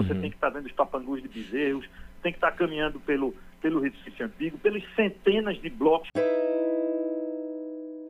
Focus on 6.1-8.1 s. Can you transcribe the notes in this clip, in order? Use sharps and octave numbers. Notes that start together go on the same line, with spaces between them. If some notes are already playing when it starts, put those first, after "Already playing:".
D#4 E4 B4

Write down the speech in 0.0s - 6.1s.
você tem que estar tá vendo os papangus de bezerros, tem que estar tá caminhando pelo, pelo Recife Antigo, pelas centenas de blocos